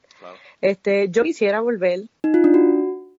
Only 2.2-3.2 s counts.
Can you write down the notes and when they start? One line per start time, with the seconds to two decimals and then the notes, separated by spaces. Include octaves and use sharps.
2.24 D#4
2.34 F4
2.44 D4
2.54 F#4